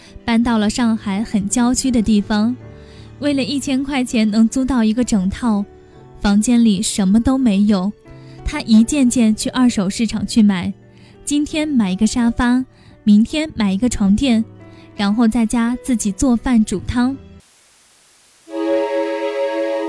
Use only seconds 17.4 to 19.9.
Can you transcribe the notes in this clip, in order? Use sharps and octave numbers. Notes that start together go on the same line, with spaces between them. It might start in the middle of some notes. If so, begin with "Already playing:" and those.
E4 G#4 C#5 A#5